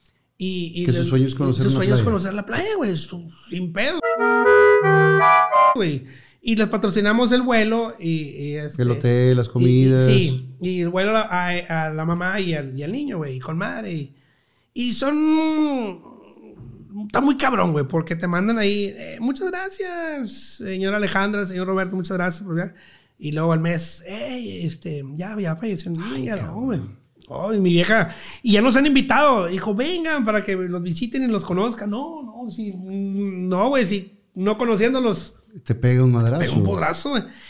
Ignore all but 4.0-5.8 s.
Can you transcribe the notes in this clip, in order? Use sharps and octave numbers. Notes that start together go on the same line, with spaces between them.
A#4 E5
B3 G#4 A#4
G#4 B4
D#3 G4
E5 F#5 G#5 B5 D6
D5 D#5 F5 G5 C6